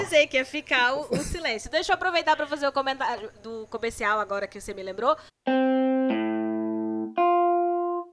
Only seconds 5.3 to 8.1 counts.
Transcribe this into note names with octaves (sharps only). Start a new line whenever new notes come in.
C4
A2
F4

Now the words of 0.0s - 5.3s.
ia dizer que ia ficar o, o silêncio. Deixa eu aproveitar pra fazer o comentário do comercial agora que você me lembrou.